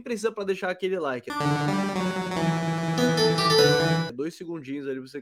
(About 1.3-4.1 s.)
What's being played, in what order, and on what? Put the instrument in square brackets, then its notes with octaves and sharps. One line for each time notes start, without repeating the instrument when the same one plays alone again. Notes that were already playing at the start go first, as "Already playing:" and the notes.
Already playing: [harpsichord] D4
[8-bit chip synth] D3
G3
F#3
F#3
E3
[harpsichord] B3
A4
G4
A4
[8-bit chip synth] D3 [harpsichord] B4
[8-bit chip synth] E3